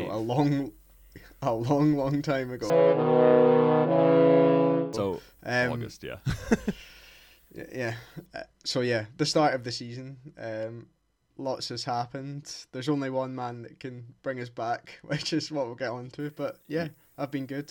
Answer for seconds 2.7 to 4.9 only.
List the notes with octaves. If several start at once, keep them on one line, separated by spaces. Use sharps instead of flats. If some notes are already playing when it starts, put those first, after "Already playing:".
Already playing: C#3 E3
B2 D#3
C#3 E3